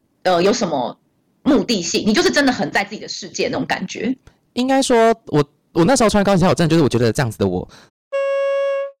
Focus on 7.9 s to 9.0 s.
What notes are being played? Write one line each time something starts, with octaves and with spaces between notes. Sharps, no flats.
C#5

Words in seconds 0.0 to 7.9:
呃有什么。目的性，你就是真的很在自己的世界那种感觉。应该说，我我那时候穿高跟鞋，我真的就是我觉得这样子的我，